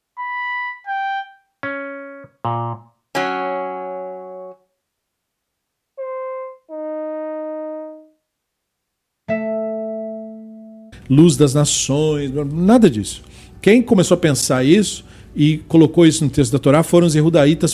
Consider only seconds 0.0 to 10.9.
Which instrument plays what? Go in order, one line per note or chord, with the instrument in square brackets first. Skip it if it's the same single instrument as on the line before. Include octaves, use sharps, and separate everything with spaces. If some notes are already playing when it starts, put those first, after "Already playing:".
[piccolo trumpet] B5
G5
[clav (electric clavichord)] C#4
A#2
[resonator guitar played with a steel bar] F#3 C#4
[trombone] C5
D#4
[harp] A3 E5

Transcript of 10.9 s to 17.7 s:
luz das nações, nada disso. Quem começou a pensar isso e colocou isso no texto da Torá foram os jehudaítas